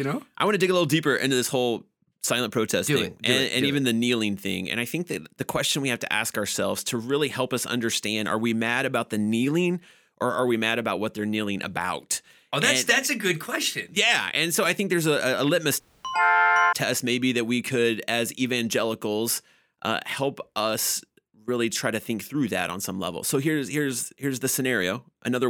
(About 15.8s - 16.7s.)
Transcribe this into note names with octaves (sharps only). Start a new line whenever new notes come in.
C6
C4 F4 A4 F5 A5
C6